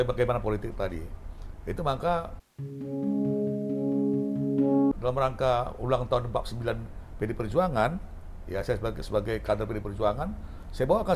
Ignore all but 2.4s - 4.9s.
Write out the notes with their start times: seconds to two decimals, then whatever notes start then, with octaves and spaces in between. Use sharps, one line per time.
2.59 C#3
2.81 C#4
3.03 G#3
3.25 C#3
3.47 C#3
3.70 C#4
3.92 G#3
4.13 C#3
4.36 C#3
4.58 C#4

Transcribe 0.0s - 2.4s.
bagaimana politik tadi. Itu maka